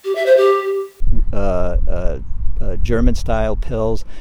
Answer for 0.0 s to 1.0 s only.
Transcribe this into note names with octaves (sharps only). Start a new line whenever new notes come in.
G4
E5
C5
G4